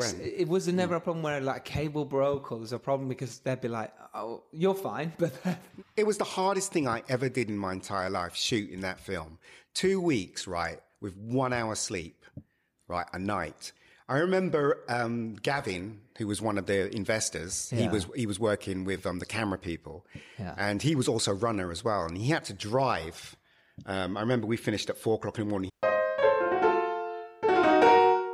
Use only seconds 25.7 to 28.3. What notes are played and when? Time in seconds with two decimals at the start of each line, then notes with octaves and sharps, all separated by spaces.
25.83 C5 D#5
26.18 C#5
26.22 A4 C5
26.40 F4
26.52 F#4
26.62 F4 A4
27.43 A4
27.49 F#4
27.56 F4
27.63 D#4 F#4
27.82 F#4 A#4